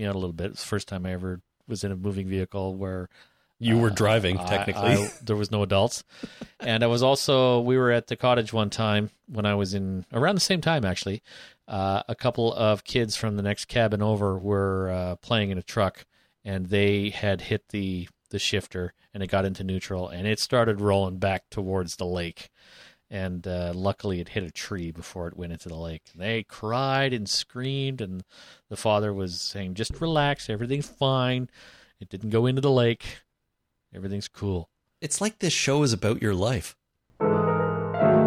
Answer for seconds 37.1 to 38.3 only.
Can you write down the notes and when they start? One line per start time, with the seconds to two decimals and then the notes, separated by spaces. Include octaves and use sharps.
37.20 G#2 E3 G#3 A4
37.34 G#4
37.47 A#4
37.60 A#4
37.94 F5
37.99 G#2 D#3 F#3 A3 E5